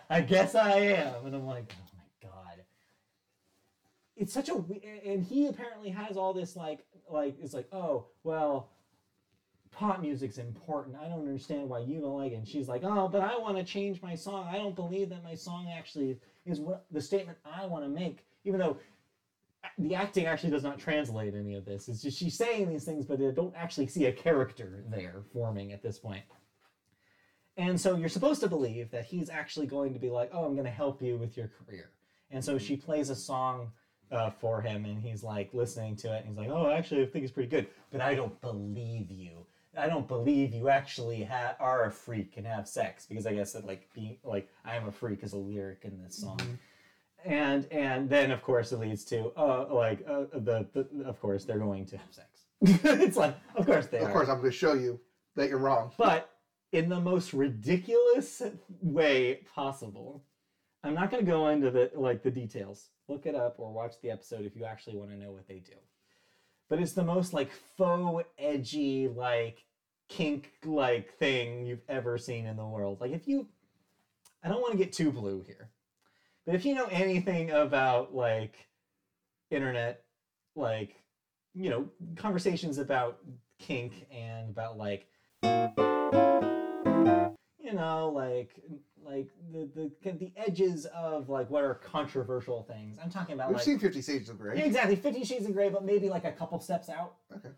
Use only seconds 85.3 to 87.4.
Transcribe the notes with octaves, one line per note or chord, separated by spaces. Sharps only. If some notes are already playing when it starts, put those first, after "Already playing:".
A#2 A#3 F#4
D4 F#4 A4 C5 D5
C#4 E4 F4
D#4 F#4 D#5
E3 G#3 C4 E4
G2 G3 F4 D#5 G5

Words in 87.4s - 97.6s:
you know like like the the the edges of like what are controversial things i'm talking about We've like seen Fifty Shades of Grey. exactly 50 shades of gray but maybe like a couple steps out Okay.